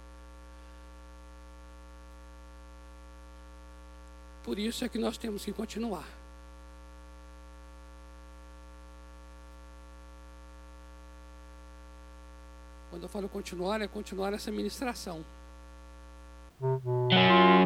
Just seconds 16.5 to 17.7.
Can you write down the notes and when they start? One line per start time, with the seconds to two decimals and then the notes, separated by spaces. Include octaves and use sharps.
16.62 C3
16.82 B2
17.12 F#3 C#4
17.29 F4